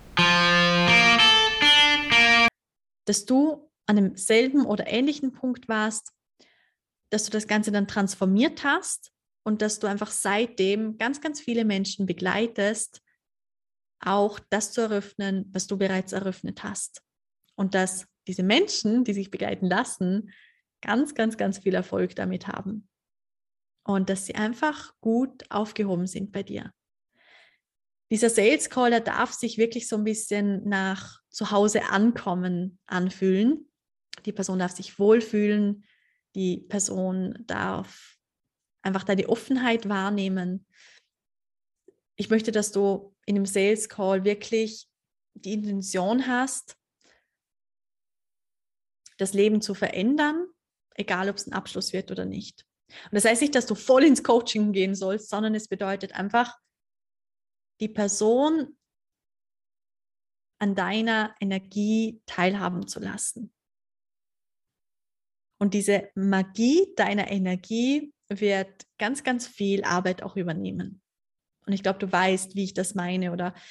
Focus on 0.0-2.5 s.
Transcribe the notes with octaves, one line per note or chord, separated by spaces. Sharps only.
F3
A#3
A4
D4
A#3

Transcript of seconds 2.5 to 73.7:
dass du an demselben oder ähnlichen Punkt warst, dass du das Ganze dann transformiert hast und dass du einfach seitdem ganz, ganz viele Menschen begleitest, auch das zu eröffnen, was du bereits eröffnet hast. Und dass diese Menschen, die sich begleiten lassen, ganz, ganz, ganz viel Erfolg damit haben. Und dass sie einfach gut aufgehoben sind bei dir. Dieser Sales Caller darf sich wirklich so ein bisschen nach zu Hause ankommen anfühlen. Die Person darf sich wohlfühlen. Die Person darf einfach deine Offenheit wahrnehmen. Ich möchte, dass du in dem Sales Call wirklich die Intention hast, das Leben zu verändern, egal ob es ein Abschluss wird oder nicht. Und das heißt nicht, dass du voll ins Coaching gehen sollst, sondern es bedeutet einfach, die Person an deiner Energie teilhaben zu lassen. Und diese Magie deiner Energie wird ganz, ganz viel Arbeit auch übernehmen. Und ich glaube, du weißt, wie ich das meine oder